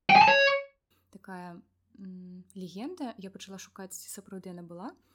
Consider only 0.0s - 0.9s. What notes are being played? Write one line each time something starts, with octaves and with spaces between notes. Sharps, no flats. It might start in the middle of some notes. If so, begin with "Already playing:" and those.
G5
G#5
A5
C#5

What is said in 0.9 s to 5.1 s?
такая легенда. Я пачала шукаць ці сапраўды яна была